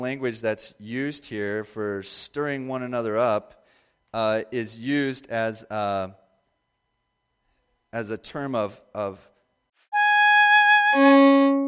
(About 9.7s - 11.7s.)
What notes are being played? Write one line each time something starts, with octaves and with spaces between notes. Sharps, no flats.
G#5
C#4